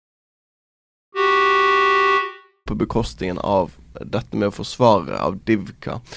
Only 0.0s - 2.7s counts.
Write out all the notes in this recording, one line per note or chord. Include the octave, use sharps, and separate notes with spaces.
F#4 G4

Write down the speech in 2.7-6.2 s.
på bekostningen av dette med å forsvare Avdivka.